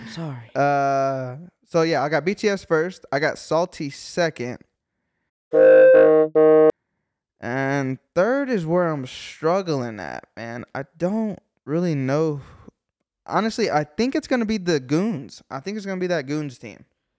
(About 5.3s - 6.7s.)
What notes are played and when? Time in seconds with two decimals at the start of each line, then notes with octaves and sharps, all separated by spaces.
5.53 D#3 C5
5.94 D#3
6.36 D#3